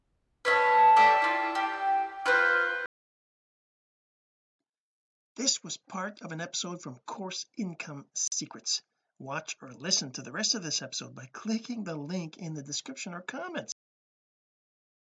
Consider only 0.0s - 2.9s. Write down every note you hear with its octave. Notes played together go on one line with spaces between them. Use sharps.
B4 C#5 E5 A5
G4 A4 D5 E5
E4 F4
G4
F4 B4 C5